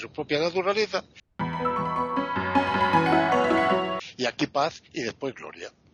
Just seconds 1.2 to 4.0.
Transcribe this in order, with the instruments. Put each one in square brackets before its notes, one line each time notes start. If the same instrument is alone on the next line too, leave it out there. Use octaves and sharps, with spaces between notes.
[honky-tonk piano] E2 B5
B5
B3
E6
E2 C#6
B5
B3 C#6
C#4 B5
F#2
C#4 G#5
B5
F#2
B5
E3 G#5
F#5
E4
B3 C#5
E5
E4
F#5
F#3 C#5